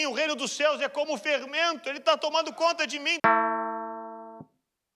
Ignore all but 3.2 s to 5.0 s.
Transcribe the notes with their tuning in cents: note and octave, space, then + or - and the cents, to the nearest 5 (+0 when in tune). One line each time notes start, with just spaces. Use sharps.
A3 +35 E4 +0